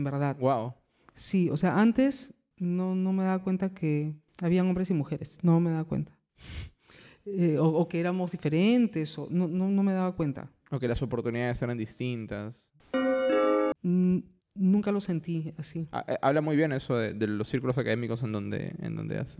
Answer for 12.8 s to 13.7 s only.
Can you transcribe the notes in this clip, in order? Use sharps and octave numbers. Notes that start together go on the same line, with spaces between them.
C4 C5
D#4 G#4